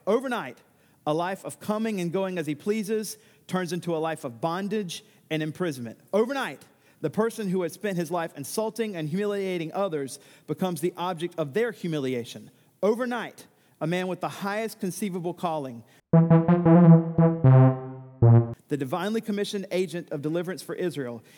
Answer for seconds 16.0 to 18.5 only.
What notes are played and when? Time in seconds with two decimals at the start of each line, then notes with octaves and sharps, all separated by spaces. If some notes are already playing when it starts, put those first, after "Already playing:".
16.13 E3
16.30 E3
16.48 F3
16.66 E3
16.75 F3
16.85 E3
17.18 E3
17.44 C3
18.22 A#2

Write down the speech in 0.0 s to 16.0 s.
Overnight, a life of coming and going as he pleases turns into a life of bondage and imprisonment. Overnight, the person who has spent his life insulting and humiliating others becomes the object of their humiliation. Overnight, a man with the highest conceivable calling,